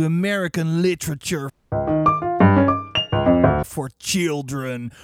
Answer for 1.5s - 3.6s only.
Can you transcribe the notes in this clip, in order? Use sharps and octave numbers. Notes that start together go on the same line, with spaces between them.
C#2
D#3
D6
F4
G2
C#4
D6
F7
C#2
F2
D2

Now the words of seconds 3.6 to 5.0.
for Children